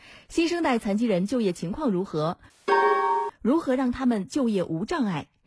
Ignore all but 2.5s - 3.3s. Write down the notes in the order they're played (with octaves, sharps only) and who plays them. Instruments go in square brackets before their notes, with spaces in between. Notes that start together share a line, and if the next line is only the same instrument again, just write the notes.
[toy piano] G4 [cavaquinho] C#5 G5 A#5
[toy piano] G#4